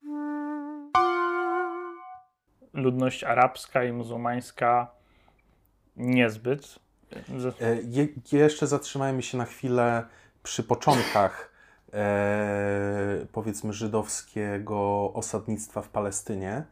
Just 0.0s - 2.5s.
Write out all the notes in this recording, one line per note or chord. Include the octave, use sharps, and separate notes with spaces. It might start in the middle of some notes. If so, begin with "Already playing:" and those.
D4
F4 F#5 C6 D6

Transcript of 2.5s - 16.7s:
ludność arabska i muzułmańska niezbyt. E, Je, jeszcze zatrzymajmy się na chwilę przy początkach e, powiedzmy żydowskiego osadnictwa w Palestynie.